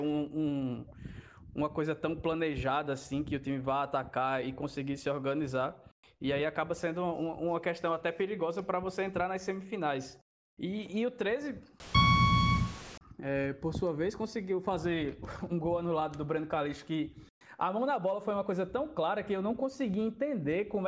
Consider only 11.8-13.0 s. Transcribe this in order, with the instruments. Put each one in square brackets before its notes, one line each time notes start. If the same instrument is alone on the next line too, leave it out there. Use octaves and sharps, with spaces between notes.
[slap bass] E1 A#1 F#2 [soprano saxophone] C#6